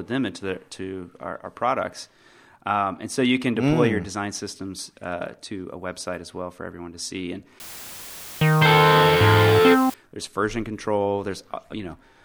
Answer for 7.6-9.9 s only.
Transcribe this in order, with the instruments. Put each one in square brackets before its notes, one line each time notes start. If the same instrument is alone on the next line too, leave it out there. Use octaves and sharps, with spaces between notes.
[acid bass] D#3
[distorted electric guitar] A4 C5
[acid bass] G#2
C4